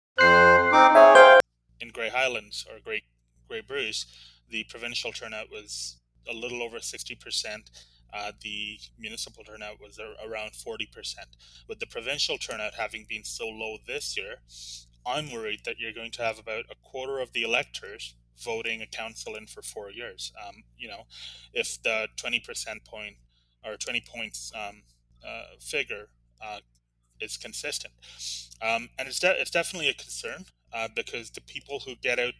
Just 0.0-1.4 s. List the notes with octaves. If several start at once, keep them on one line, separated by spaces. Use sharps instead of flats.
F2 C5 F#6 C7
C4 D#4 D6
G#4 C#5 E5 G#5
C5 F5 G5 G6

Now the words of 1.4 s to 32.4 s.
in Grey Highlands or Grey Grey Bruce, the provincial turnout was a little over 60 percent uh, the municipal turnout was around 40%. With the provincial turnout having been so low this year, I'm worried that you're going to have about a quarter of the electors voting a council in for four years. Um, you know, if the 20% point or 20 points um, uh, figure uh, is consistent. Um, and it's, de- it's definitely a concern uh, because the people who get out